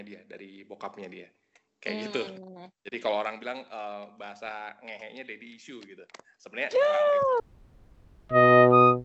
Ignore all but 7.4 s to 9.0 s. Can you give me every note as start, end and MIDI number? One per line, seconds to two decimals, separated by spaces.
8.32 8.97 47
8.32 8.65 75
8.72 8.91 87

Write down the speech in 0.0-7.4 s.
dia dari bokapnya dia kayak gitu. hmm. gitu. Jadi kalau orang bilang uh, bahasa ngeheknya daddy issue gitu. Sebenarnya